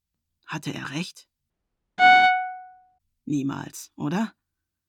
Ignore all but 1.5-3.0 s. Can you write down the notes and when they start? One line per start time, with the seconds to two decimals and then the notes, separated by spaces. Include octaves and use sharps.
2.00 F#5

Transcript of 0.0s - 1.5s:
Hatte er recht?